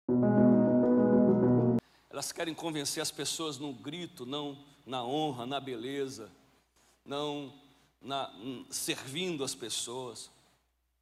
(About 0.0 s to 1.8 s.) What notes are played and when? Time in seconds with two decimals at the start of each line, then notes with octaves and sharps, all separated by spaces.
0.09 B2
0.23 G#3
0.37 B2
0.52 D#4
0.67 B2
0.83 B3
0.97 G#3
1.12 B2
1.27 F#3
1.42 B2
1.57 A#3